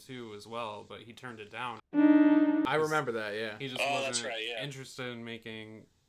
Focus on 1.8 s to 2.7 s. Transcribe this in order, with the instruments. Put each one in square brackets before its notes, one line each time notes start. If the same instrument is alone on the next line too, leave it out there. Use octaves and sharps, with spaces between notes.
[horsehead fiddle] D4 D#4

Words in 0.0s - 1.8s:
two as well, but he turned it down.